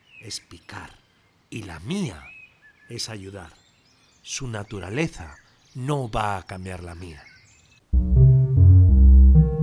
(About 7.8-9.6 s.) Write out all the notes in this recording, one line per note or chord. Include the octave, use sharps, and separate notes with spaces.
B1
C3
F#2
C2
D#3